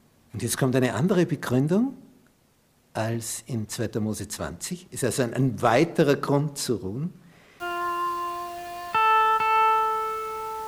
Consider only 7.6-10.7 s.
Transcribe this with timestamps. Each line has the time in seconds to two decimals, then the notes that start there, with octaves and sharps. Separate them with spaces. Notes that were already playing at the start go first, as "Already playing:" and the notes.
Already playing: F4
8.95 A4
9.40 A4